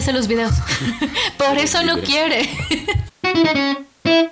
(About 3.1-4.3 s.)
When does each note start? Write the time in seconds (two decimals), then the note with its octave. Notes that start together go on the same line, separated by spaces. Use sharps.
3.24 F#4
3.35 E4
3.45 D#4
3.55 C#4
4.06 E4